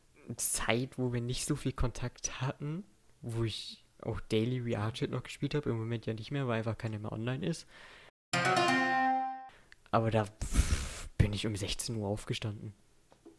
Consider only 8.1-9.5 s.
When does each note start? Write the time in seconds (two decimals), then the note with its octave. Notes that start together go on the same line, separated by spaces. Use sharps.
8.33 F3
8.45 F#3
8.56 F4
8.68 C4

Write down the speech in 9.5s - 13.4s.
Aber da bin ich um 16 Uhr aufgestanden.